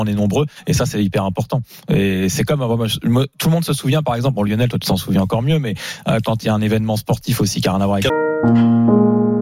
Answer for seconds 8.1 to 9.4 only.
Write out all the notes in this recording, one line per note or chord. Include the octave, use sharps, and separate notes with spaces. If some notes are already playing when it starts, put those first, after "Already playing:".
Already playing: D#4 A#4
A#2
G#3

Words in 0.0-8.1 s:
on est nombreux, et ça c'est hyper important. Et c'est comme moi, tout le monde se souvient, par exemple, bon Lionel, toi tu t'en souviens encore mieux, mais euh, quand il y a un événement sportif aussi qui a rien à voir avec